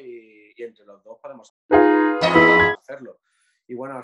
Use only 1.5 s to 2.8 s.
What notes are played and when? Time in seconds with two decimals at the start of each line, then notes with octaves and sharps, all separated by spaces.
1.71 D#4 F4 G#4 B4
2.21 E2 G#2 D#5
2.34 B3 E4 B5
2.60 G#6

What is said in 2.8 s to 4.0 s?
hacerlo. Y bueno, al